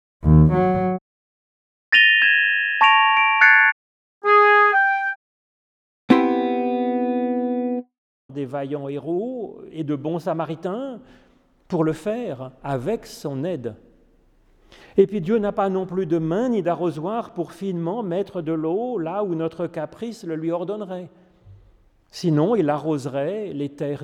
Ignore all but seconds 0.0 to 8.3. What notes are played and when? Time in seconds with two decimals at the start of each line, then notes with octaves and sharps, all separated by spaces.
0.24 D#2
0.53 F#3
1.92 A6 A#6 D#7 F7 G7
2.22 G#6 E7
2.81 A5 C#6 A#6 D7 F7
3.17 D7
3.41 F#6 G#6 A6 C7 C#7
4.25 G#4
4.73 G5
6.10 B3 C4 E4 G4 B4 C6